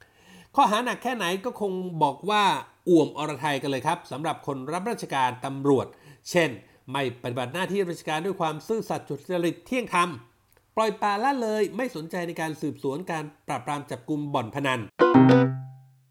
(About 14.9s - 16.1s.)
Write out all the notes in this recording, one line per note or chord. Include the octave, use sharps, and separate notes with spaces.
B3 F4 B4
C3 D#3
B3 F4 B4